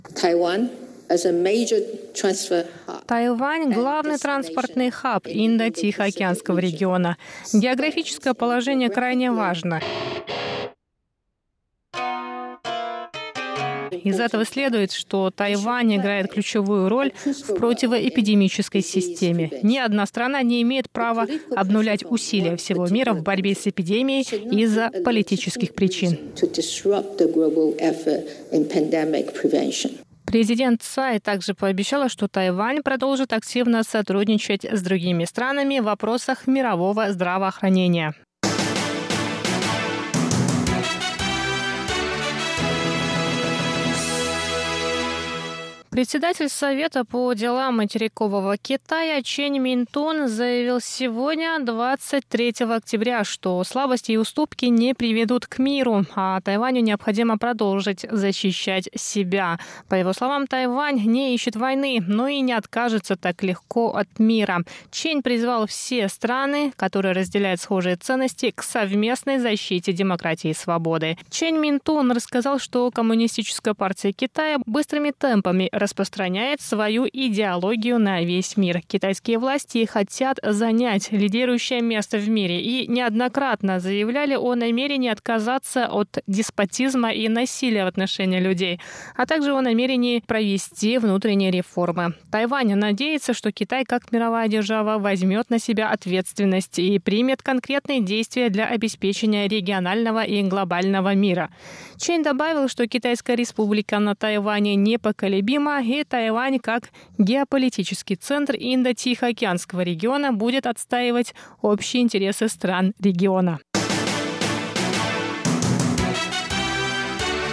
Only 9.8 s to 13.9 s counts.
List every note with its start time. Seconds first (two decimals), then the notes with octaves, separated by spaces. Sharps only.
9.82 F4 F#4 G#4 D5 E5
10.29 G#4 B4 C#5 D5 F5 G5
11.94 B3 D#4 F4
12.65 A#3 E4 F4 B4
13.14 D#4 A4
13.35 C4 D4 G4 G#4
13.56 C#3 G#3 A#3 B3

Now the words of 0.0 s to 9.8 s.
Тайвань Тайвань– главный транспортный хаб Индо-Тихоокеанского региона. Географическое положение крайне важно.